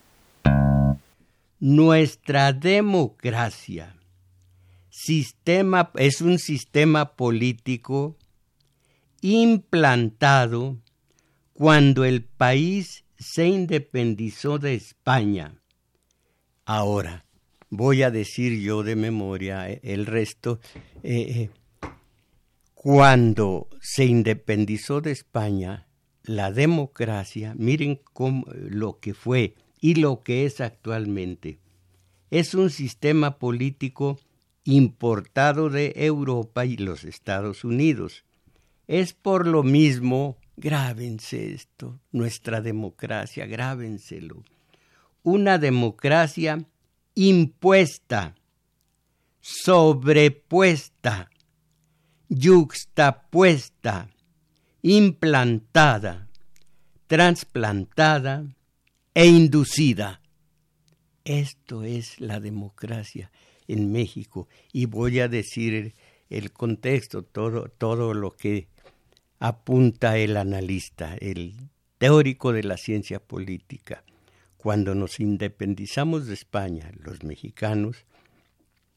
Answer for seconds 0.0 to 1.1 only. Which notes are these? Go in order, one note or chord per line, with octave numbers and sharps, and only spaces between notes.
C#2